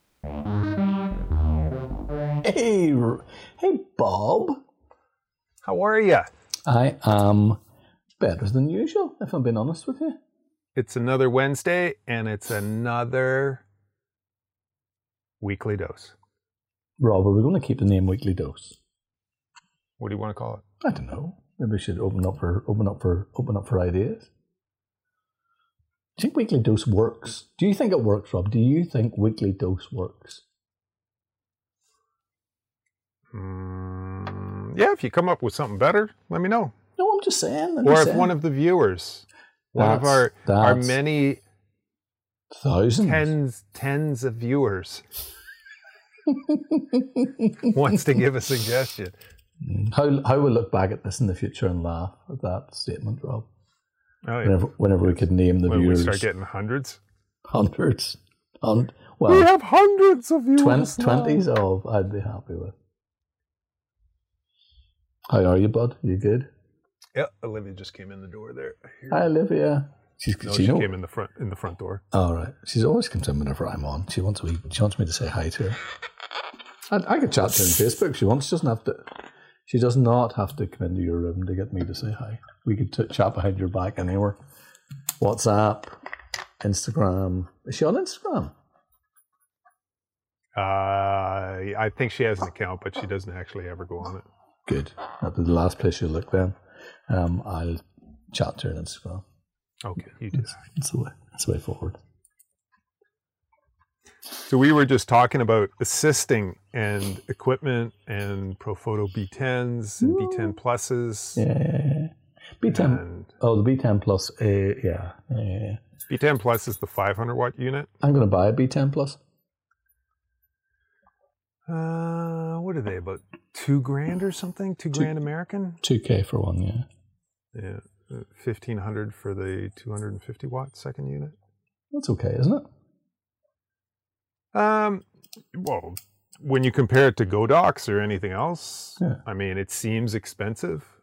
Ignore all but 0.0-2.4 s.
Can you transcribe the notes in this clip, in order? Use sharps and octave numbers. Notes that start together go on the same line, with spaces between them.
D2
G#2
D#4
G3
F1
D#2
C3
G1
D3